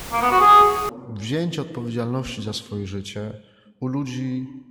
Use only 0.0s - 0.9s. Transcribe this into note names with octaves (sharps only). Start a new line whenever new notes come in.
A#3
B3
F#4
G#4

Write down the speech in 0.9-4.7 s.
wzięcia odpowiedzialności za swoje życie u ludzi